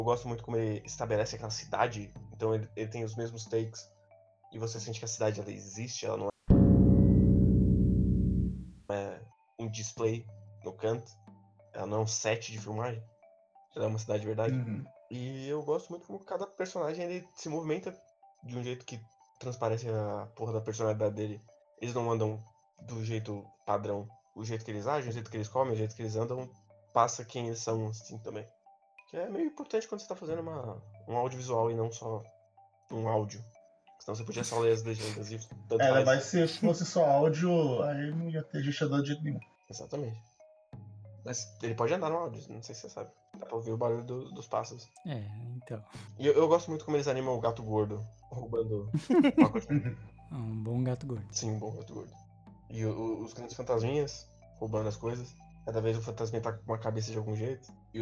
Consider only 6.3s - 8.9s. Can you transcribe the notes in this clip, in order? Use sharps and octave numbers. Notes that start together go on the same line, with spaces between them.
F1 B1 G2 C#3